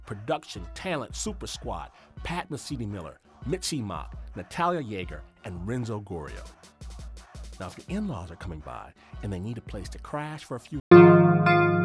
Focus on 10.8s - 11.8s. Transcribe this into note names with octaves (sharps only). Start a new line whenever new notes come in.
G#2 D#3 F3 F4
F3 F4